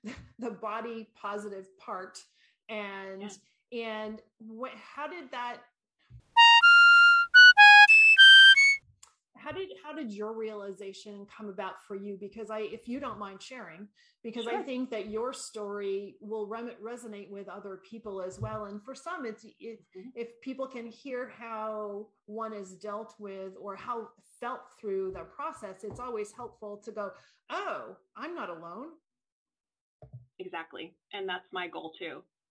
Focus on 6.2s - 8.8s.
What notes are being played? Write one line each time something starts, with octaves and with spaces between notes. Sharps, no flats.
A#5
F6
F#6
G#5
E7
G6
C#7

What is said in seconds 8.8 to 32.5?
how did how did your realization come about for you because i if you don't mind sharing because sure. i think that your story will re- resonate with other people as well and for some it's it, mm-hmm. if people can hear how one is dealt with or how felt through the process it's always helpful to go oh i'm not alone exactly and that's my goal too